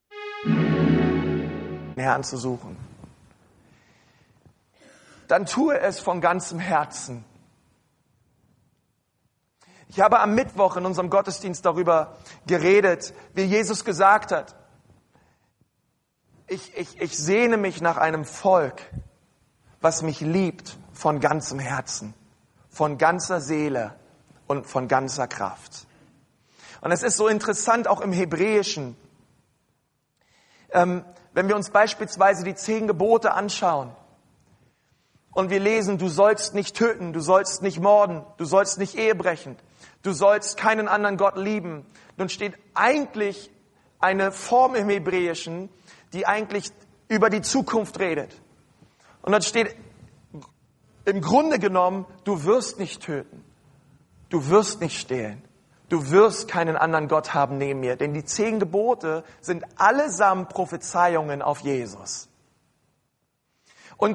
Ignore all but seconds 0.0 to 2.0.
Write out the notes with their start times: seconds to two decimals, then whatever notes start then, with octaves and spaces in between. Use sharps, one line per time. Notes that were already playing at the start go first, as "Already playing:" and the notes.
0.10 G#4
0.42 E2 D#3 A3 C#4 F#4
0.76 F#4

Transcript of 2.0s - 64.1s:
Herrn zu suchen dann tue es von ganzem Herzen. Ich habe am Mittwoch in unserem Gottesdienst darüber geredet, wie Jesus gesagt hat, ich, ich, ich sehne mich nach einem Volk, was mich liebt von ganzem Herzen, von ganzer Seele und von ganzer Kraft. Und es ist so interessant auch im Hebräischen, ähm, wenn wir uns beispielsweise die zehn Gebote anschauen, und wir lesen, du sollst nicht töten, du sollst nicht morden, du sollst nicht Ehe brechen, du sollst keinen anderen Gott lieben. Nun steht eigentlich eine Form im Hebräischen, die eigentlich über die Zukunft redet. Und dann steht im Grunde genommen, du wirst nicht töten, du wirst nicht stehlen, du wirst keinen anderen Gott haben neben mir. Denn die zehn Gebote sind allesamt Prophezeiungen auf Jesus. Und